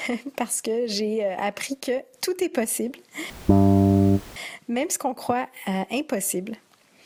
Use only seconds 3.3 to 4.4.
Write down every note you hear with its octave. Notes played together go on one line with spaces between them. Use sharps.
G2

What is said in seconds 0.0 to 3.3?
parce que j'ai appris que tout est possible,